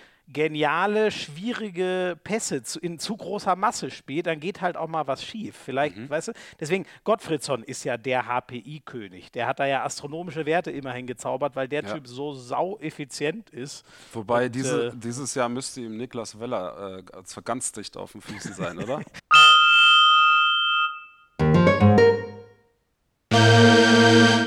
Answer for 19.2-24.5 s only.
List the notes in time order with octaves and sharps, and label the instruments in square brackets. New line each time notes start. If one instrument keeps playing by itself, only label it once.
[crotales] D#6 F6 E7 G7
[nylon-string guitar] D#2
F3
C#5
G#2
A#4
[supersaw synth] A2 A#3 G6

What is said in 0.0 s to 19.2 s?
geniale, schwierige Pässe in zu großer Masse spielt, dann geht halt auch mal was schief. Vielleicht, mhm. weißt du, deswegen, Gottfriedsson ist ja der HPI-König. Der hat da ja astronomische Werte immerhin gezaubert, weil der ja. Typ so sau effizient ist. Wobei Und, diese, äh, dieses Jahr müsste ihm Niklas Weller äh, ganz dicht auf den Füßen sein, oder?